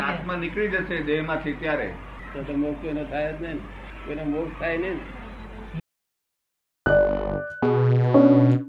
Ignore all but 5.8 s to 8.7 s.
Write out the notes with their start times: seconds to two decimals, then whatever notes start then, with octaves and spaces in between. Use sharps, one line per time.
6.86 G1 D5 F#6
7.62 B2 G#4
8.14 C#4 D4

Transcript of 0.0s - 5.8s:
આત્મા નીકળી જશે દેહમાંથી ત્યારે. તો તો મોક્ષ એનો થાય જ નહીં ને. કોઈને મોક્ષ થાય નહીં ને.